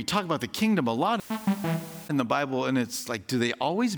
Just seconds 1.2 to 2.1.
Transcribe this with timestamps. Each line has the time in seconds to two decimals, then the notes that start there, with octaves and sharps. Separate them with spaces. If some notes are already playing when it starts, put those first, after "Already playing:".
1.30 A3
1.47 G3
1.64 E3